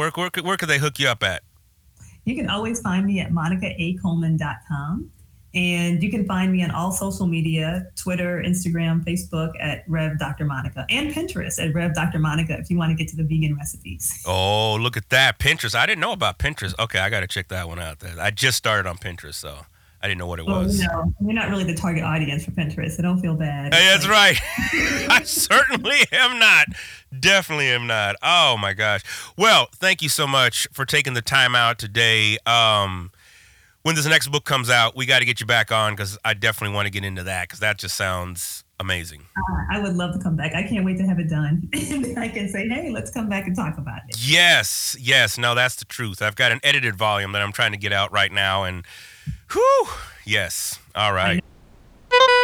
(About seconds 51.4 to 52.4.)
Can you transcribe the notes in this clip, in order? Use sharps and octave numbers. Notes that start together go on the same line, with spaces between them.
B4
C5
B4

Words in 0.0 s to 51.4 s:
Where where where could they hook you up at? You can always find me at monicaacoleman.com. And you can find me on all social media Twitter, Instagram, Facebook at Rev Dr. Monica, and Pinterest at Rev Dr. Monica if you want to get to the vegan recipes. Oh, look at that. Pinterest. I didn't know about Pinterest. Okay, I got to check that one out. I just started on Pinterest, so I didn't know what it well, was. No, you're not really the target audience for Pinterest, so don't feel bad. Hey, that's right. I certainly am not. Definitely am not. Oh my gosh. Well, thank you so much for taking the time out today. Um, when this next book comes out, we got to get you back on because I definitely want to get into that because that just sounds amazing. Uh, I would love to come back. I can't wait to have it done. I can say, hey, let's come back and talk about it. Yes, yes. No, that's the truth. I've got an edited volume that I'm trying to get out right now. And whew, yes. All right.